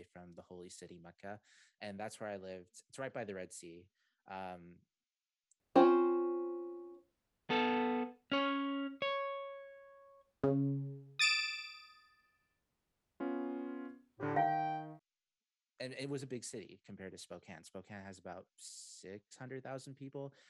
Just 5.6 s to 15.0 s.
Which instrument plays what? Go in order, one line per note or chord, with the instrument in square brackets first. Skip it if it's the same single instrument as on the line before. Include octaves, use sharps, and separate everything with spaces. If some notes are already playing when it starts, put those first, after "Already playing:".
[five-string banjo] C4 C#4 F4 C5
[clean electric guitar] B3 A4
C#4 C#5
C#5
[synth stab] C#3
D#6 A6 D7 E7
[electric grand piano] B3 C#4 F4
[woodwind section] A2 [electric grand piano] D3 G4
[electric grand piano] D#3 [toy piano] F5 [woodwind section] G5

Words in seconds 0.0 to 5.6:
from the holy city mecca and that's where I lived. It's right by the Red Sea. Um,